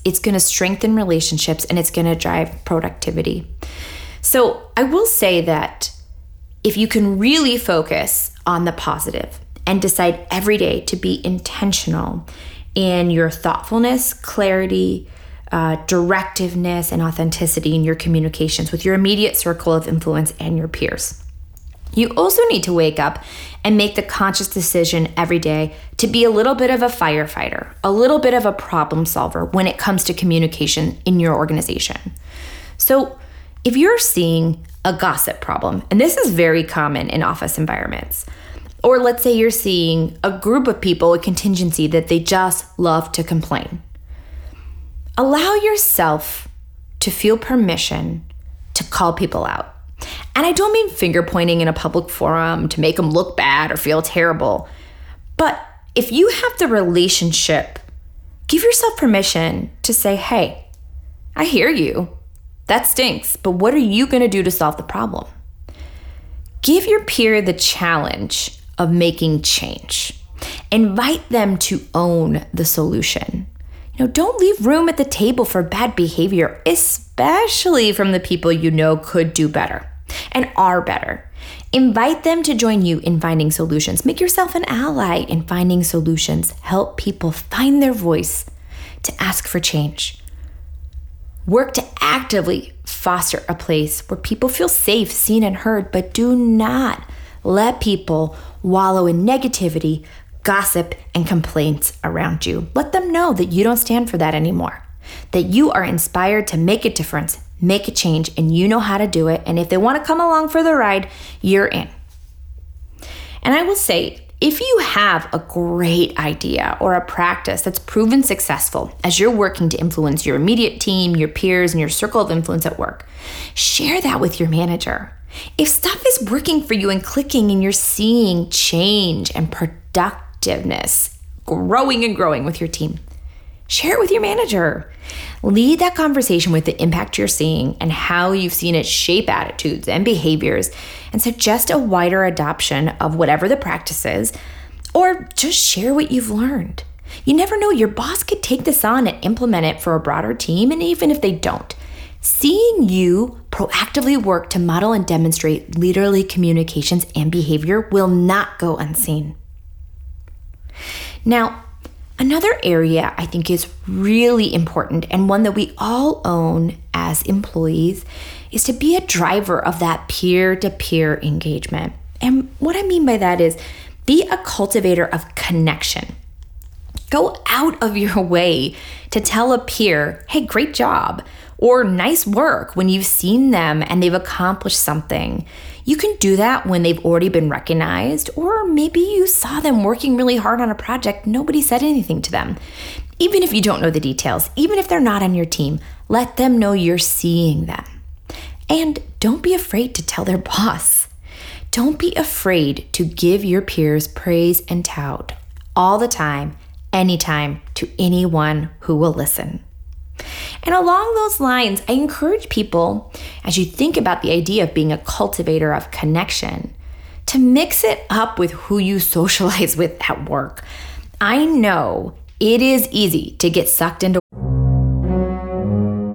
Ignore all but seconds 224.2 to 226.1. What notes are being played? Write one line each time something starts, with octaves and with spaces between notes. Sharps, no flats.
C2
F#3
G#2